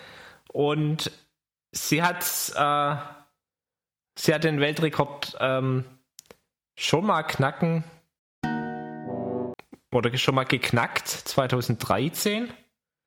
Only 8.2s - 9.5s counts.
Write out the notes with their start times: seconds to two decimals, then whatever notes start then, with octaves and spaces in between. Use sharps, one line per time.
8.43 D#3 A#3 D#4 F#4
9.05 G2 B2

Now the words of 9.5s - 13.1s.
oder schon mal geknackt 2013.